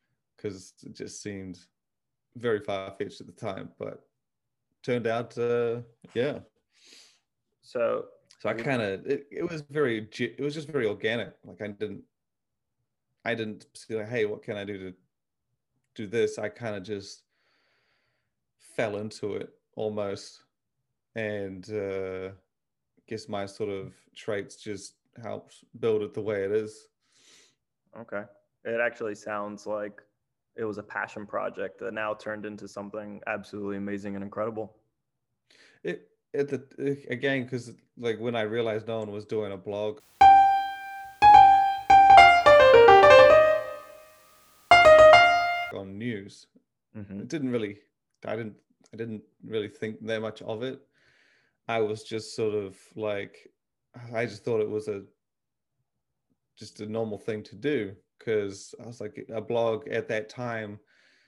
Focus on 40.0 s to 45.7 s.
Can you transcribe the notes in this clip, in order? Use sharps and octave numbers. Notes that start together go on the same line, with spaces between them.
G5
G#5
G5
G5
G5
F5
D5
C5
A#4
G4
D5
C5
D5
D#5
F5
D#5
D#5
F5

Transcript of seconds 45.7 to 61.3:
on news, Mhm. it didn't really i didn't i didn't really think that much of it i was just sort of like i just thought it was a just a normal thing to do because I was like a blog at that time